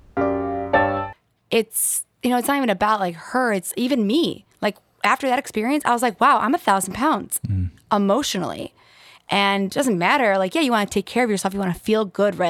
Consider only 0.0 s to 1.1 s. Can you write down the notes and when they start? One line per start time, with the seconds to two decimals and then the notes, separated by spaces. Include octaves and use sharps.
0.17 F#2 G4 D5 F5
0.73 G2 C#5 D5 F5 G5 A5 E6 A6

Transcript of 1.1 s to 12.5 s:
it's, you know, it's not even about like her, it's even me. Like after that experience, I was like, wow, I'm a thousand pounds mm. emotionally. And it doesn't matter. Like, yeah, you want to take care of yourself. You want to feel good, right?